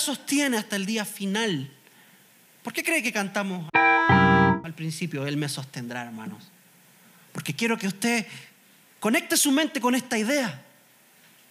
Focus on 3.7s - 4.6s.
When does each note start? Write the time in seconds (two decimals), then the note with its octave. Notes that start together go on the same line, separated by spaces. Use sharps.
3.75 E4 A#4 G5
4.09 C2 F#2 G4 A#4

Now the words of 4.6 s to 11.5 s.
al principio? Él me sostendrá, hermanos. Porque quiero que usted conecte su mente con esta idea